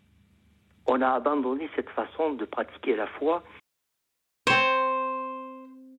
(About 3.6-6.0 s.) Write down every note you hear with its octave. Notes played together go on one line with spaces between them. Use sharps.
C4 C5 C#5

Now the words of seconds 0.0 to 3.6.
On a abandonné cette façon de pratiquer la foi